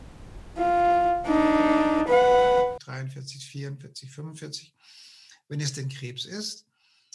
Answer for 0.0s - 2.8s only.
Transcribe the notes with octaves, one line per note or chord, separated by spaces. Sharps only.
F4
D4 D#4
B4 F#5